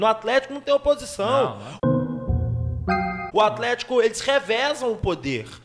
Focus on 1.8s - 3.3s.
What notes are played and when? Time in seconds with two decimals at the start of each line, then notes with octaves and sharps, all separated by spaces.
1.83 C3 D#3 A#3 B3 C5
2.28 B1 E2 A#2
2.88 F#3 F5 G5 D#6 C7